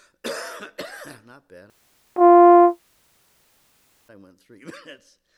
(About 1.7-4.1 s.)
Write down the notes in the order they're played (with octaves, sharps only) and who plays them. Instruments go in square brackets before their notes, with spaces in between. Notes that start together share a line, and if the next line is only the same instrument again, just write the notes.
[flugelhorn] F4